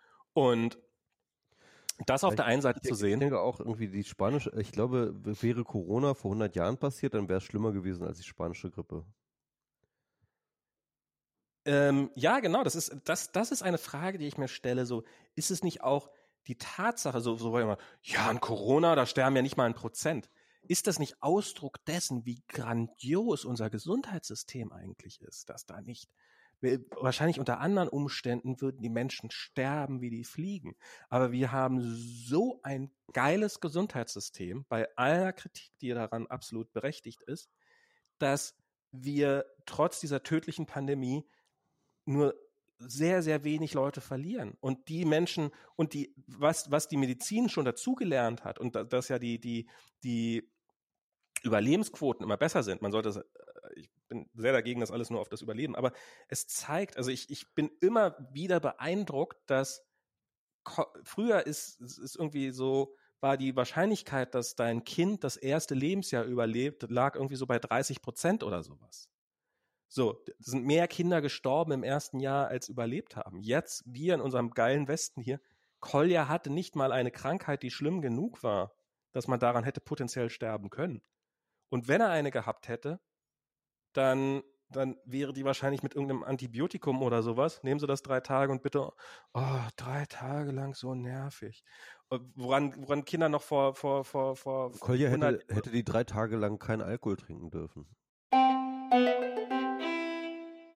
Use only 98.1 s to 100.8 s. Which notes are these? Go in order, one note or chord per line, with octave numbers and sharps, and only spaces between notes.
C4 G5
B3 F#5
E5
C5
A4
C4 G4
E4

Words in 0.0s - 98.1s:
Und das auf ich, der einen Seite ich, zu sehen. Ich denke auch irgendwie die spanische, ich glaube, wäre Corona vor 100 Jahren passiert, dann wäre es schlimmer gewesen als die spanische Grippe. Ähm, ja, genau, das ist, das, das ist eine Frage, die ich mir stelle, so, ist es nicht auch, die Tatsache, so, so ja, an Corona, da sterben ja nicht mal ein Prozent. Ist das nicht Ausdruck dessen, wie grandios unser Gesundheitssystem eigentlich ist, dass da nicht wahrscheinlich unter anderen Umständen würden die Menschen sterben, wie die fliegen. Aber wir haben so ein geiles Gesundheitssystem, bei aller Kritik, die daran absolut berechtigt ist, dass wir trotz dieser tödlichen Pandemie nur sehr, sehr wenig Leute verlieren. Und die Menschen und die, was, was die Medizin schon dazugelernt hat und dass ja die, die, die Überlebensquoten immer besser sind. Man sollte, äh, ich bin sehr dagegen, das alles nur auf das Überleben, aber es zeigt, also ich, ich bin immer wieder beeindruckt, dass früher ist, ist irgendwie so, war die Wahrscheinlichkeit, dass dein Kind das erste Lebensjahr überlebt, lag irgendwie so bei 30 Prozent oder sowas. So, sind mehr Kinder gestorben im ersten Jahr, als überlebt haben. Jetzt, wir in unserem geilen Westen hier, Kolja hatte nicht mal eine Krankheit, die schlimm genug war, dass man daran hätte potenziell sterben können. Und wenn er eine gehabt hätte, dann, dann wäre die wahrscheinlich mit irgendeinem Antibiotikum oder sowas. Nehmen Sie das drei Tage und bitte, oh, drei Tage lang so nervig. Woran, woran Kinder noch vor, vor, vor, vor. Kolja hätte, hätte die drei Tage lang keinen Alkohol trinken dürfen.